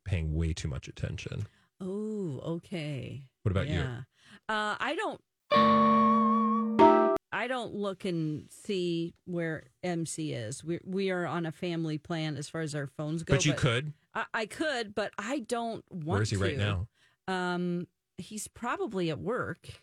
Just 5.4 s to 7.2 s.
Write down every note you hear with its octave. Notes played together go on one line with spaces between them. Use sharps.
A3 A#4 D5 C#6
D#4 F4 G4 E5 A#5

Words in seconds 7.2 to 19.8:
I don't look and see where MC is. We we are on a family plan as far as our phones go. But you could. I, I could, but I don't want. Where is he right to. now? Um, he's probably at work.